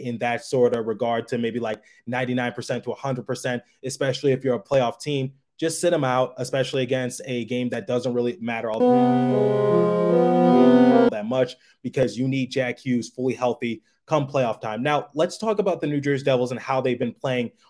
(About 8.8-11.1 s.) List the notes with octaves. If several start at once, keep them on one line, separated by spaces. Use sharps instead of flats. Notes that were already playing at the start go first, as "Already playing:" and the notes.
Already playing: B3
C3
G#3
F3
B3
C3
A#3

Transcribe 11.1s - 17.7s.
that much because you need Jack Hughes fully healthy come playoff time. Now, let's talk about the New Jersey Devils and how they've been playing